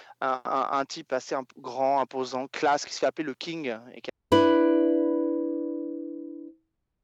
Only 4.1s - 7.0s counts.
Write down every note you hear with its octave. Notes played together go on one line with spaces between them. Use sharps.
D4 E4 B4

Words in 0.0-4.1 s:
un, un- type assez grand, imposant, classe, qui se fait appeler le king et qui